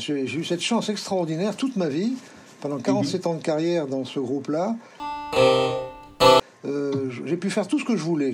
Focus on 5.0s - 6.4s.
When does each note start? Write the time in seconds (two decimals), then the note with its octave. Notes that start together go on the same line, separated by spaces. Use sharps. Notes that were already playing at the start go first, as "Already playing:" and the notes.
Already playing: D4
5.33 C3 D#3
6.21 C3 E3 D4 E4